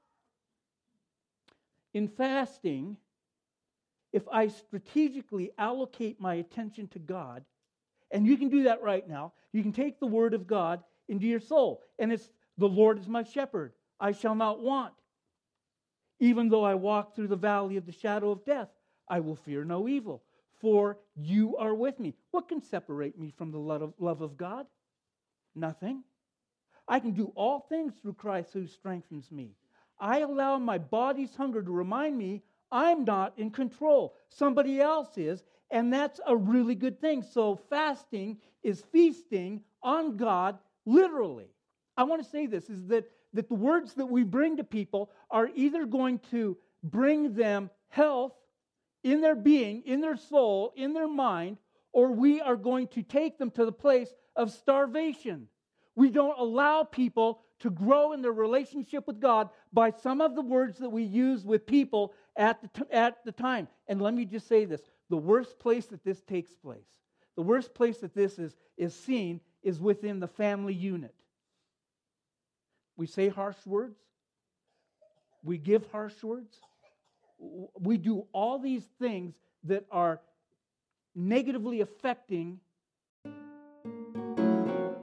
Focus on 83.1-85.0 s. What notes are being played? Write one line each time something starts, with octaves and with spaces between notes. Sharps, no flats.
D4
A#3
A#3 F#4
F3 F#3 A3 C#4 E4 F4
F3 A#3 C4 C#4 F#4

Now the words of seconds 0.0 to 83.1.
In fasting, if I strategically allocate my attention to God, and you can do that right now, you can take the word of God into your soul. And it's the Lord is my shepherd, I shall not want. Even though I walk through the valley of the shadow of death, I will fear no evil, for you are with me. What can separate me from the love of God? Nothing. I can do all things through Christ who strengthens me. I allow my body's hunger to remind me I'm not in control. Somebody else is, and that's a really good thing. So, fasting is feasting on God literally. I want to say this is that, that the words that we bring to people are either going to bring them health in their being, in their soul, in their mind, or we are going to take them to the place of starvation. We don't allow people to grow in their relationship with God by some of the words that we use with people at the, t- at the time. And let me just say this the worst place that this takes place, the worst place that this is, is seen is within the family unit. We say harsh words, we give harsh words, we do all these things that are negatively affecting